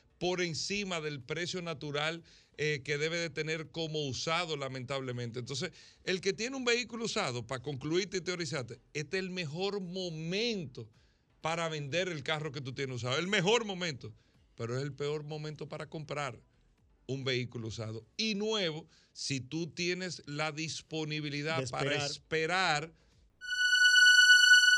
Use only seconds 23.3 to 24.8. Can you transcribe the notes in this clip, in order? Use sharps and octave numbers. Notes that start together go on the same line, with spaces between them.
F#6